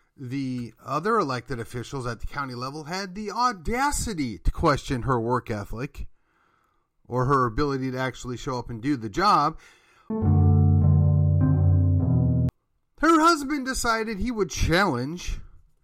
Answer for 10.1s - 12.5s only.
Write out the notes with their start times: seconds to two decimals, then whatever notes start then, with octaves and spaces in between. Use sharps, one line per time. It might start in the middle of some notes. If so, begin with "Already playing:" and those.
Already playing: A3
10.22 F#2 D3
10.81 F#2 D3
11.41 F#2 D3 C4
12.00 E2 B2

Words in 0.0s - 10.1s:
the other elected officials at the county level had the audacity to question her work ethic or her ability to actually show up and do the job,